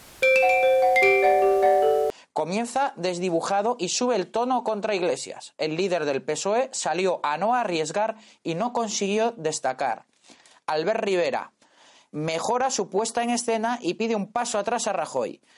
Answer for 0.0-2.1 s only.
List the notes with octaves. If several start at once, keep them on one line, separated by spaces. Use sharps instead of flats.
C5 D7
E7
F#5
D7
C5
F#5
C7
G4 D7
D5 F#5
G4
D5 F#5
A4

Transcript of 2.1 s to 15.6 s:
Comienza desdibujado y sube el tono contra Iglesias. El líder del PSOE salió a no arriesgar y no consiguió destacar. Albert Rivera mejora su puesta en escena y pide un paso atrás a Rajoy.